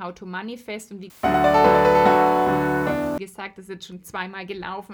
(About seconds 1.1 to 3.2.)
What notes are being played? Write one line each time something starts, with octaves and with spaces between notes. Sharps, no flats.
D2 D3 F#3 F#5
F#5
D5
A4
D2 D3 F#3 B4
D5
B4
A4
D2 D3 F#3 F#4
D2 D3 F#3
E2 E3 D4